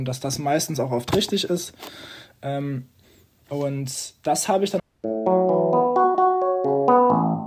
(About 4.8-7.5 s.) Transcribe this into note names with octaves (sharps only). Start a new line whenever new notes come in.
A2
F#3
E3
B3
F#4
F#4
C#5
C#3
B3
A1